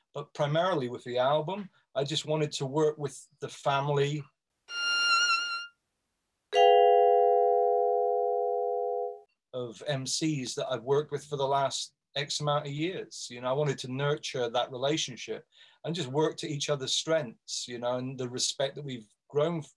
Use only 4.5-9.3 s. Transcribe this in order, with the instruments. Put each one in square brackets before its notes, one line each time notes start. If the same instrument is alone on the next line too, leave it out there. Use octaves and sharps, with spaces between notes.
[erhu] F6
[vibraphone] G#4 B4 F5 G5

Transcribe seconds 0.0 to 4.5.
But primarily with the album, I just wanted to work with the family